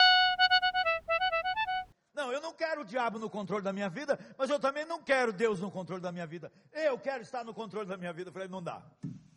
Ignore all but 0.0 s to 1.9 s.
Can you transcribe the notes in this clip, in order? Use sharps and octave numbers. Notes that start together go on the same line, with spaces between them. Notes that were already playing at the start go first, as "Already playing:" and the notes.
Already playing: F#5
F#5
F#5
F#5
F#5
E5
E5
F#5
E5
F#5
A5
F#5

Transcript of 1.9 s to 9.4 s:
Não, eu não quero o diabo no controle da minha vida, mas eu também não quero Deus no controle da minha vida. Eu quero estar no controle da minha vida. Eu falei, não dá.